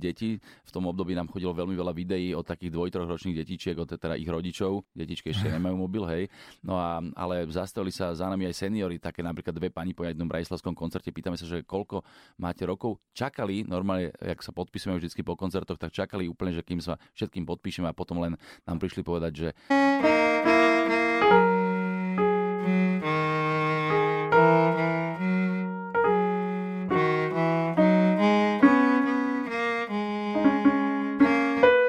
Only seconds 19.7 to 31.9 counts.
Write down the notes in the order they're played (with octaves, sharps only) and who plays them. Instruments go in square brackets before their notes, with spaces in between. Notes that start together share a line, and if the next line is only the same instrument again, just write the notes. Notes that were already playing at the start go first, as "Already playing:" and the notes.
Already playing: [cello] C#4
[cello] A#3 [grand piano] D#4
[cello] A#3 [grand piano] E4
[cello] A#3
[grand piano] G#4
[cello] F#3 [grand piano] A#4
[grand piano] G#4
[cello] F#3
D#3
[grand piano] G#4
[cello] E3 [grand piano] A#4
[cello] E3
F#3
[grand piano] A#4
[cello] F#3 [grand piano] G#4
[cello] D#3 [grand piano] F#4
[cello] E3
[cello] F#3 [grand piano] D#4
[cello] G#3
[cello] B3 [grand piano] C#4
[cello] B3
A#3
G#3
[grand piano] D#4
C#4
C#4
[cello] A#3 [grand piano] C#4
[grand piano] B4